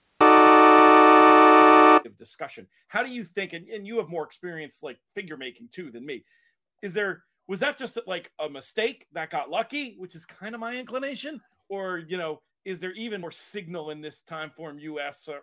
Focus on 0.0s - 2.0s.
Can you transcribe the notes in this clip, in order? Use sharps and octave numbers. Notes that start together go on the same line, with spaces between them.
D#4 F#4 A4 D5